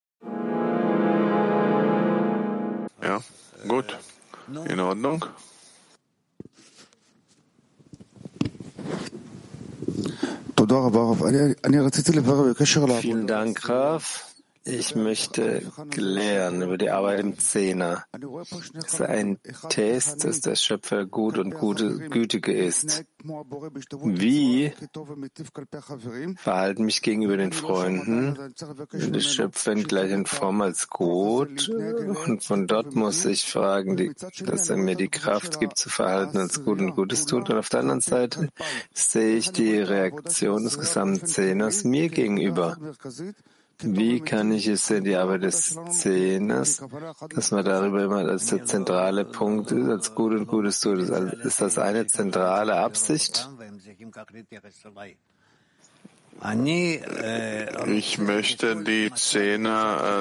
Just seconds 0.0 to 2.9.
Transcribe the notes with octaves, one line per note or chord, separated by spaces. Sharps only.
D3 E3 F3 G#3 A#3